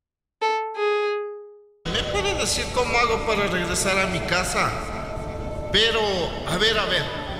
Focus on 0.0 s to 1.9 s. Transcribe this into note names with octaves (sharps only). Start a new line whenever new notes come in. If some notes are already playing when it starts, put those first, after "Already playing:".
A4
G#4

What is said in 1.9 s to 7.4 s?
¿Me puede decir cómo hago para regresar a mi casa? Pero, a ver, a ver.